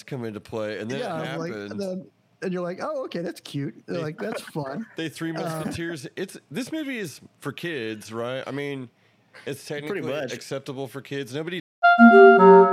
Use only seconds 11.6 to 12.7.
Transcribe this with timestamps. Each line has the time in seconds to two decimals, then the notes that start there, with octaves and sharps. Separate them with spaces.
11.84 F5
11.99 A#3 F5
12.12 G4
12.38 F#3 G4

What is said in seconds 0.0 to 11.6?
come into play? And then yeah, it I'm like, happens. and, then, and you're like, oh, okay, that's cute. They're like, that's fun. they three Uh, musketeers. it's this movie is for kids, right? I mean, it's technically much. acceptable for kids. Nobody